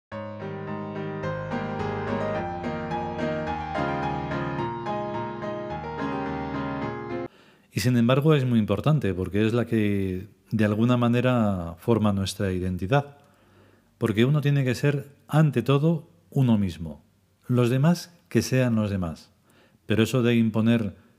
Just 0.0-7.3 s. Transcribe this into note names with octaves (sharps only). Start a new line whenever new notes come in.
G#2 C#5
D#3 G3
G#2
D#3 G3
G#1 C5
G#2 G3 A#3 G4
G#1 G#4
G#2 G3 A#3 C#5
D#5
F2 G5
D#3 A#3 D#4
F2 G#5
D#3 A#3 D#4
D#2 G#5
G5
C#3 F3 G#3 D#4 F5
G5
D#2 G#5
C#3 F3 G#3 D#4
A#2 A#5
G#3 D#4 G#5
A#2 A#5
G#3 D#4
D#2 G#5
A#4
C#3 G#3 C#4 G#4
G4
D#2
C#3 G#3 C#4
A#2 G#4
C4 F4